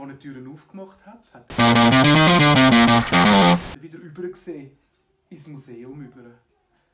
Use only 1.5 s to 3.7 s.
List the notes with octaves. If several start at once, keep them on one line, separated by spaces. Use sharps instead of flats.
A#2
A#2
C3
D3
D#3
F3
D3
C3
A#2
A#2
F2
G#2
G2
F2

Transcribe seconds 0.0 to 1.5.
er die Türen aufgemacht hat, hat